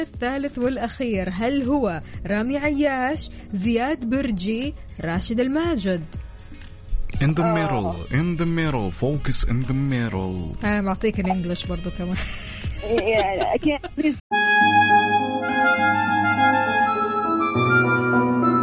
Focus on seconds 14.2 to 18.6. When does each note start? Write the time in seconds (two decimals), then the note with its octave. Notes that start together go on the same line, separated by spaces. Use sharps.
14.31 G#3 G#5
14.61 G#2
14.89 G#3
15.19 C4
15.40 F5
15.48 C4 G#5
15.63 F5
15.78 G#2 G#5
15.93 A5
16.07 G#2 G#5
16.22 F5
16.36 C4 G#5
16.51 A5
16.66 A3 G#5
16.85 E6
16.95 G#4
17.05 E6
17.24 E4 E6
17.39 D6
17.54 B2 D6
17.69 F6
17.83 B3
18.13 B3
18.42 F4 E6